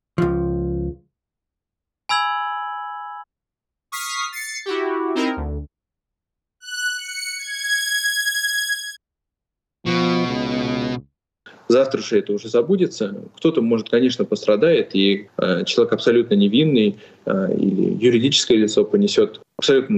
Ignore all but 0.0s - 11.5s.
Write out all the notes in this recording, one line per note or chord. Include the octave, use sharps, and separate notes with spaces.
C#2 F3
G#5 B5 E6 G#6 F#7
C#6 D#6 F6 B6 C7
A6 C7 C#7
E4 F#4 G4
C4 D#4 E4 A#4
D2
F#6
C#7
G#6
B2 F3
C#2